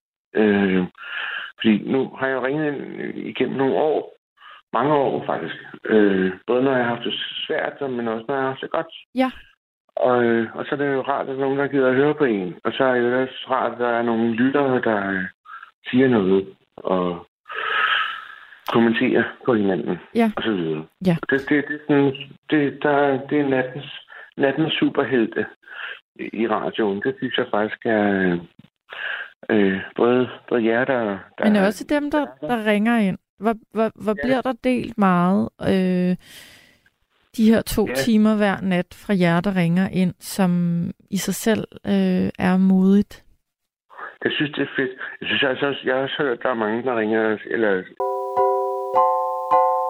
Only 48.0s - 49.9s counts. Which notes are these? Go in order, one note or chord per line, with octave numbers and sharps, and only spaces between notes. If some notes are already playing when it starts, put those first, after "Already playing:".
Already playing: G4 C5 F#5 B5
G4 C5 F#5 B5
C5 F#5 A5 C6
C5 F#5 A5 C6